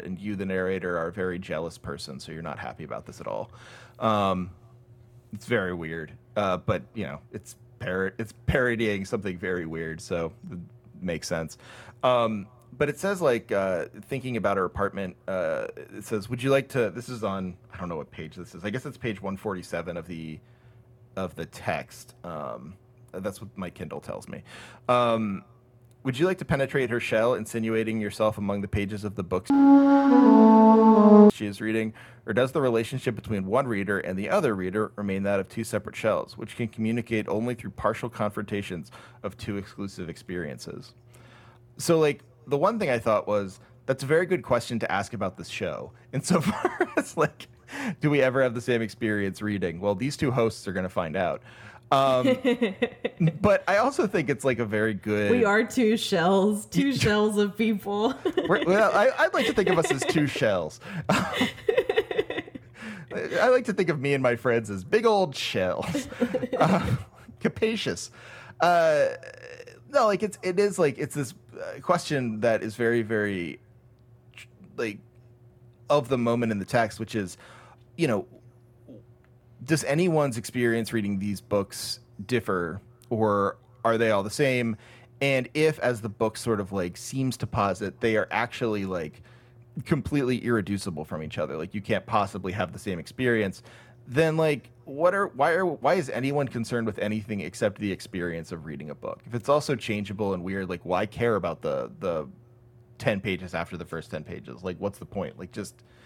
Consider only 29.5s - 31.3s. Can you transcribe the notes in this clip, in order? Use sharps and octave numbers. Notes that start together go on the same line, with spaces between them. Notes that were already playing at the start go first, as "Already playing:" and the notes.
Already playing: C#4
B3
A3
G#3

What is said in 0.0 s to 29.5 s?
And you, the narrator, are a very jealous person, so you're not happy about this at all. Um, it's very weird, uh, but you know, it's par- it's parodying something very weird, so it makes sense. Um, but it says like uh, thinking about her apartment. Uh, it says, "Would you like to?" This is on I don't know what page this is. I guess it's page 147 of the of the text. Um, that's what my Kindle tells me. Um, would you like to penetrate her shell, insinuating yourself among the pages of the books